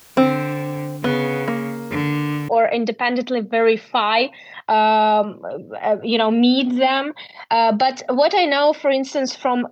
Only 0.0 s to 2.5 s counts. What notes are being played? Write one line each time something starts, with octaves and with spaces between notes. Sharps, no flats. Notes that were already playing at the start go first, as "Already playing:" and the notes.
D3 C4
C#3 B3
A#3
D3